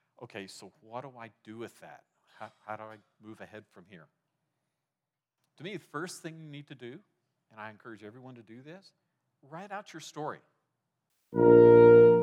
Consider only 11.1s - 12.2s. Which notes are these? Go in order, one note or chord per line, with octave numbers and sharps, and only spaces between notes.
A#1 A#4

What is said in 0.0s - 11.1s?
okay, so what do I do with that? How, how do I move ahead from here? To me, the first thing you need to do, and I encourage everyone to do this, write out your story.